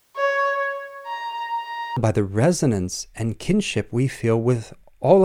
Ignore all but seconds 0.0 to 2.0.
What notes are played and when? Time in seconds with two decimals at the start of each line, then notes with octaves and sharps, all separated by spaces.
0.17 C#5
1.06 A#5
1.51 A#5